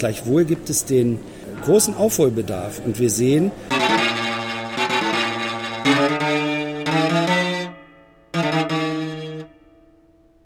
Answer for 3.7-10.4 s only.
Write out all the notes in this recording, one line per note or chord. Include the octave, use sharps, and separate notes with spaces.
B2
A#2
G#2
A2
A#2
A#2
G#2
A2
C3
C#3
D3
D3
D3
D#3
E3
F3
E3
D3
D#3
D#3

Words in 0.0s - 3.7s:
Gleichwohl gibt es den großen Aufholbedarf und wir sehen,